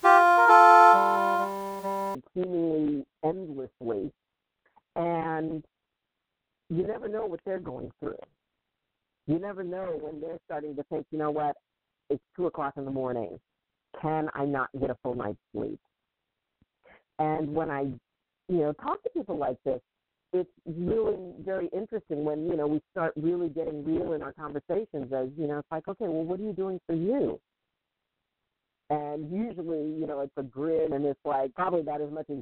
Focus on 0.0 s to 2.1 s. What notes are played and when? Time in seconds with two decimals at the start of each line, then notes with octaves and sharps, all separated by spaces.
0.04 F4 G4
0.37 A#4
0.48 F4 A4
0.94 G3
1.38 G3
1.83 G3